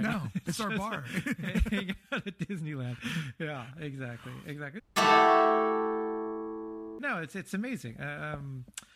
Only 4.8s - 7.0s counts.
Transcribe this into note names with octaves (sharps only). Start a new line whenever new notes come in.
A3 E4 F#4 G4 A4